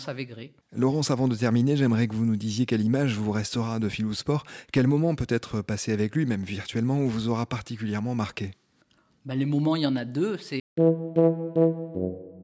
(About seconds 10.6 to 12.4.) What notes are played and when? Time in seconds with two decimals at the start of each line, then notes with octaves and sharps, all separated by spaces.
10.78 E3
11.17 E3
11.56 E3
11.95 F#2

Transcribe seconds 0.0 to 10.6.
savaient gré. Laurence, avant de terminer, j'aimerais que vous nous disiez quelle image vous restera de Philou Sport, quel moment peut-être passé avec lui, même virtuellement, où vous aura particulièrement marqué? Bah, Les moments, il y en a deux. C'est